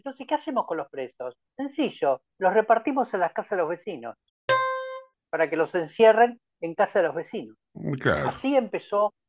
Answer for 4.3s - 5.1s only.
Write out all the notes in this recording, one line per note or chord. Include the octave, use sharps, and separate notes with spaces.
C5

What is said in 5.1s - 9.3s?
para que los encierren en casa de los vecinos. Claro. Así empezó